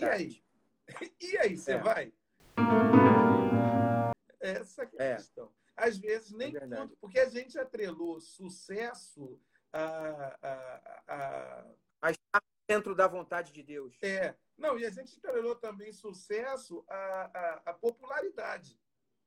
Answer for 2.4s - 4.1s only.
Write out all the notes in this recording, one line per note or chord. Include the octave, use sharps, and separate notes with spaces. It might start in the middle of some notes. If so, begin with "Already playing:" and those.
B2 A#3
A3
B2 A#3
B2 B3
G3 A#3
B2
A#2
A#2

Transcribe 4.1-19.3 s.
Essa é a é. questão. Às vezes, nem é tudo, porque a gente atrelou sucesso a, a, a... estar dentro da vontade de Deus. É. Não, e a gente atrelou também sucesso à, a a popularidade.